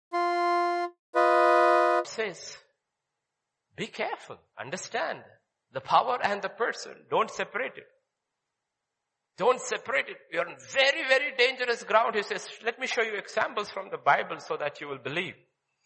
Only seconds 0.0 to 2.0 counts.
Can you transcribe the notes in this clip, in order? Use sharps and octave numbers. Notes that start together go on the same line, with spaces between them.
F4 C6
F4 B4 D#5